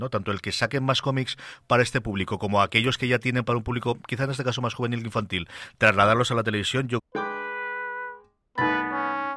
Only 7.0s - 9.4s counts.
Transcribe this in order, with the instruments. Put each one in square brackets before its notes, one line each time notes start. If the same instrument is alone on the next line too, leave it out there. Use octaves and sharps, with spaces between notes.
[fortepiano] G#3 G5 D6 [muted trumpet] B4
[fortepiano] C2 A3 B5 [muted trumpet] B3 [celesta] D#4 A6 [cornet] B4
[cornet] C#4